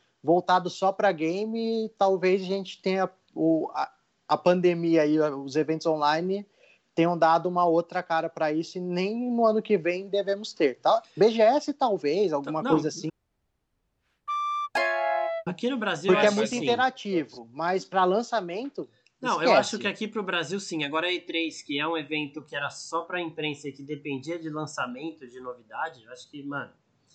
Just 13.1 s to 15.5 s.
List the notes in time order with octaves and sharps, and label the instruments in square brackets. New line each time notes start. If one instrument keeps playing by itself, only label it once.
[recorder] D6
[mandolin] F4 C#5 G#5 [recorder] E5